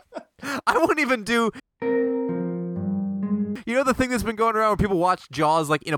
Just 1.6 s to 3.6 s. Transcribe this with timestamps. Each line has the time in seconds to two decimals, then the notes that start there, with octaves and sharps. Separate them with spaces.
1.82 C4 A#4
2.29 F3
2.76 G2
3.23 G#3